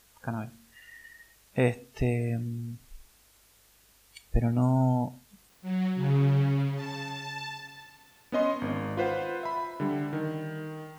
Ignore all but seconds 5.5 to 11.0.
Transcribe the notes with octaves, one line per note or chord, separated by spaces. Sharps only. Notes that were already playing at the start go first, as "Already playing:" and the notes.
F#3
C#3
A5
B3 C#4 D#5 C6
G#1
F4 B4 C5 F#5
E5 B5
D3 G3
D#3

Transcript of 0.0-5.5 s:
cannabis. Este, pero no,